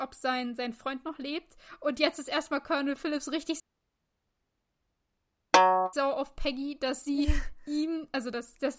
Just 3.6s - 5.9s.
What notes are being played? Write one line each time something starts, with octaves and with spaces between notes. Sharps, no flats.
F#3